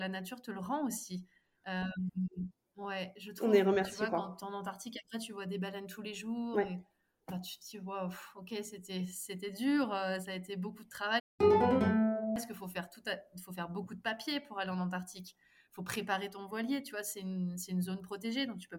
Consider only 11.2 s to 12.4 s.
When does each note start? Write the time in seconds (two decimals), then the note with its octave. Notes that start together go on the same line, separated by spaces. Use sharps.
11.40 G#4
11.50 A4
11.60 B3
11.71 C4
11.81 A3